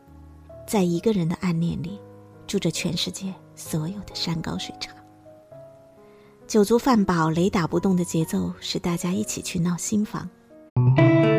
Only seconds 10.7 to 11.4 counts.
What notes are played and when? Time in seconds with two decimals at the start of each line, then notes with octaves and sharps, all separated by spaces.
10.77 B2
10.87 C3
10.98 D3 E4
11.23 A3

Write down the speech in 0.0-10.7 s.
在一个人的暗恋里，住着全世界所有的山高水长。”酒足饭饱、雷打不动的节奏使大家一起去闹新房。